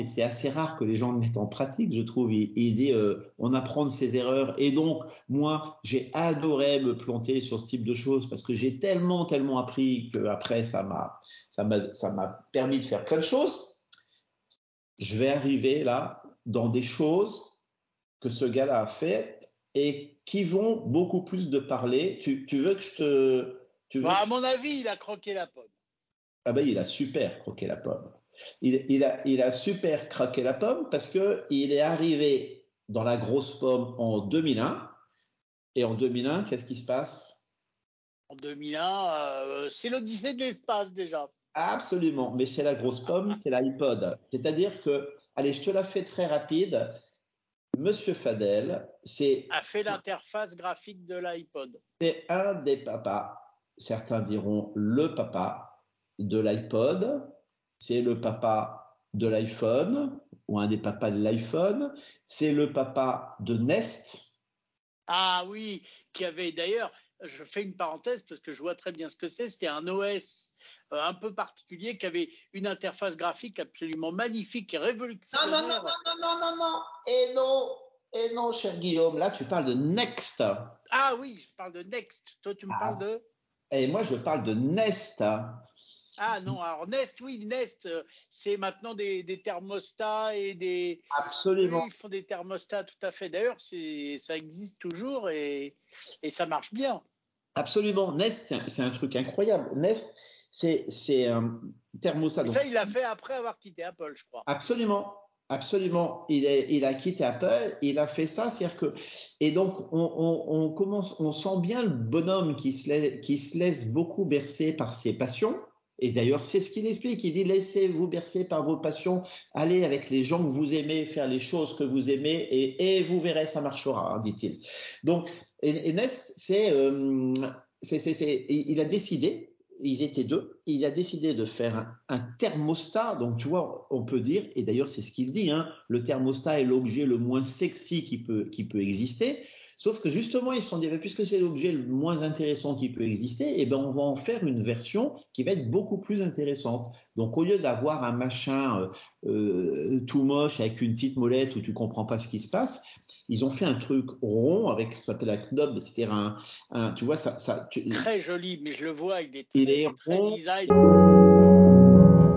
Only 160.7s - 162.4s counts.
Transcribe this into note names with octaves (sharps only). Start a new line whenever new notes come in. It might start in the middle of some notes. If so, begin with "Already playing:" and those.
Already playing: F#2 G#4
E3
F#2
F#2
B2
E2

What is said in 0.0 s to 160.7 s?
mais c'est assez rare que les gens le mettent en pratique, je trouve. Il, il dit, euh, on apprend de ses erreurs. Et donc, moi, j'ai adoré me planter sur ce type de choses parce que j'ai tellement, tellement appris que après, ça m'a, ça m'a, ça m'a permis de faire plein de choses. Je vais arriver là dans des choses que ce gars-là a faites et qui vont beaucoup plus de parler. Tu, tu veux que je te, tu veux bah, à mon avis, il a croqué la pomme. Ah ben, il a super croqué la pomme. Il, il, a, il a super craqué la pomme parce que il est arrivé dans la grosse pomme en 2001. Et en 2001, qu'est-ce qui se passe? En 2001, euh, c'est l'Odyssée de l'espace déjà. Absolument, mais c'est la grosse pomme, c'est l'iPod. C'est-à-dire que, allez, je te la fais très rapide. Monsieur Fadel, c'est a fait l'interface graphique de l'iPod. C'est un des papas, certains diront le papa de l'iPod, c'est le papa de l'iPhone ou un des papas de l'iPhone, c'est le papa de Nest. Ah oui, qui avait d'ailleurs, je fais une parenthèse parce que je vois très bien ce que c'est, c'était un OS euh, un peu particulier qui avait une interface graphique absolument magnifique et révolutionnaire. Non, non, non, non, non, non, non, et non, et non, cher Guillaume, là tu parles de Next. Ah oui, je parle de Next. Toi, tu me ah. parles de Et moi, je parle de Nest. Ah non, alors Nest, oui, Nest, euh, c'est maintenant des, des, thermostats et des. Absolument. Oui, ils font des thermostats tout à fait. D'ailleurs, ça existe toujours et, et ça marche bien. Absolument. Nest, c'est un, un, truc incroyable. Nest, c'est un thermostat. Et ça, il l'a fait après avoir quitté Apple, je crois. Absolument. Absolument, il, est, il a quitté Apple, il a fait ça, c'est-à-dire que et donc on, on, on, commence, on sent bien le bonhomme qui se laisse, qui se laisse beaucoup bercer par ses passions, et d'ailleurs, c'est ce qu'il explique. Il dit laissez-vous bercer par vos passions, allez avec les gens que vous aimez, faire les choses que vous aimez, et, vous verrez, ça marchera, hein, dit-il. Donc, et, Nest, c'est, euh, il a décidé, ils étaient deux, il a décidé de faire un, un, thermostat. Donc, tu vois, on peut dire, et d'ailleurs, c'est ce qu'il dit, hein, le thermostat est l'objet le moins sexy qui peut, qui peut exister. Sauf que justement, ils se sont dit, puisque c'est l'objet le moins intéressant qui peut exister, eh ben, on va en faire une version qui va être beaucoup plus intéressante. Donc, au lieu d'avoir un machin euh, euh, tout moche avec une petite molette où tu comprends pas ce qui se passe, ils ont fait un truc rond avec ce qu'on appelle la knob, c'est-à-dire un, un, tu vois, ça, ça tu... très joli, mais je le vois, il est très, il est rond,